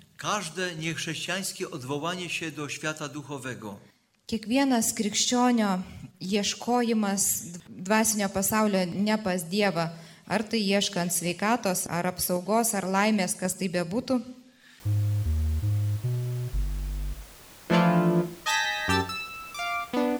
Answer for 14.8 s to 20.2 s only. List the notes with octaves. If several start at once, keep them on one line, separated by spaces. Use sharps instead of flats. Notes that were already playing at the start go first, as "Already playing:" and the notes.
G#2
D#2
G#2
B2
G1
E3 F3 A3 D4 E4 F4
D#5 G#5 A5 G6 A#6 B6
F#2 G4 A5 E6
E6
F5 D6
B3 D4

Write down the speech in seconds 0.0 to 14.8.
Każde niechrześcijańskie odwołanie się do świata duchowego, Kiekvienas krikščionio ieškojimas dvasinio pasaulio ne pas Dievą, ar tai ieškant sveikatos, ar apsaugos, ar laimės, kas tai bebūtų,